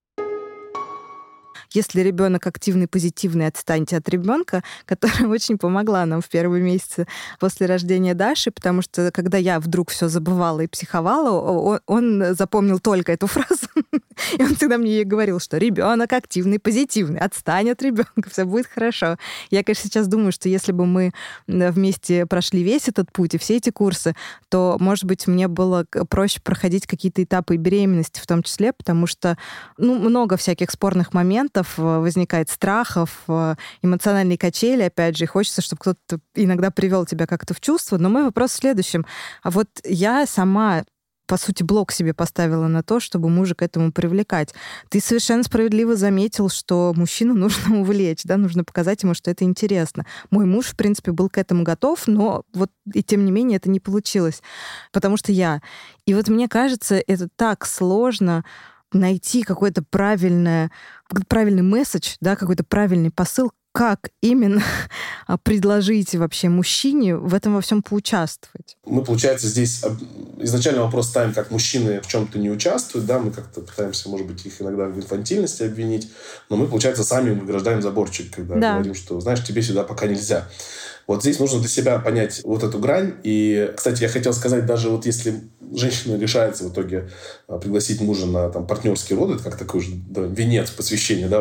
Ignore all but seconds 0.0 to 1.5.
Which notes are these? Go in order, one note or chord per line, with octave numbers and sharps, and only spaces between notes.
G#4
C#6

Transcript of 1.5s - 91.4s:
«Если ребенок активный, позитивный, отстаньте от ребенка», которая очень помогла нам в первые месяцы после рождения Даши, потому что когда я вдруг все забывала и психовала, он запомнил только эту фразу. И он всегда мне говорил, что ребенок активный, позитивный, отстань от ребенка, все будет хорошо. Я, конечно, сейчас думаю, что если бы мы вместе прошли весь этот путь и все эти курсы, то, может быть, мне было проще проходить какие-то этапы беременности в том числе, потому что ну, много всяких спорных моментов, э, возникает страхов, э, эмоциональные качели, опять же, и хочется, чтобы кто-то иногда привел тебя как-то в чувство, но мой вопрос в следующем. А вот я сама по сути, блок себе поставила на то, чтобы мужа к этому привлекать. Ты совершенно справедливо заметил, что мужчину нужно увлечь, да, нужно показать ему, что это интересно. Мой муж, в принципе, был к этому готов, но вот и тем не менее это не получилось, потому что я. И вот мне кажется, это так сложно найти какой-то правильный, месседж, да, какой-то правильный посыл, как именно предложить вообще мужчине в этом во всем поучаствовать? Мы, получается, здесь изначально вопрос ставим, как мужчины в чем-то не участвуют, да, мы как-то пытаемся, может быть, их иногда в инфантильности обвинить, но мы, получается, сами выграждаем заборчик, когда да. говорим, что, знаешь, тебе сюда пока нельзя. Вот здесь нужно для себя понять вот эту грань. И, кстати, я хотел сказать, даже вот если женщина решается в итоге а, пригласить мужа на там, партнерские роды, это как такой же да, венец посвящения да,